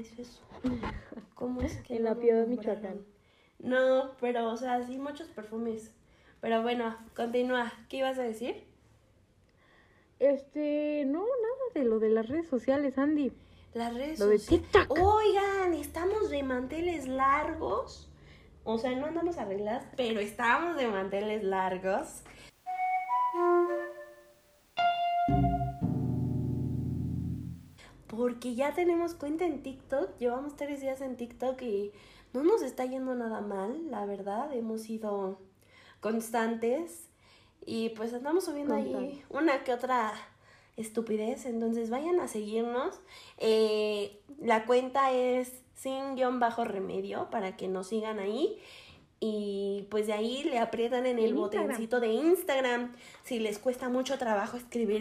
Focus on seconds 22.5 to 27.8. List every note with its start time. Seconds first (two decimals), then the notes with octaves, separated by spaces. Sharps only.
22.67 F#5
23.09 B5
23.33 F4
23.68 D5
24.79 F5
25.28 B1 C3 C#4
25.81 F1 F2 B2 D3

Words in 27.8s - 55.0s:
Porque ya tenemos cuenta en TikTok. Llevamos tres días en TikTok y no nos está yendo nada mal, la verdad. Hemos sido constantes. Y pues andamos subiendo ahí una que otra estupidez. Entonces vayan a seguirnos. Eh, la cuenta es sin guion bajo remedio para que nos sigan ahí. Y pues de ahí le aprietan en el En botoncito de Instagram. Si les cuesta mucho trabajo escribir